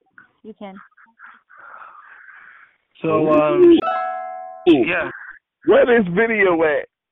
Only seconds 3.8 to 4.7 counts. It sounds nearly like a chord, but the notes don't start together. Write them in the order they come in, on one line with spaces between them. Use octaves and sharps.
E5 F#5 G#5 C6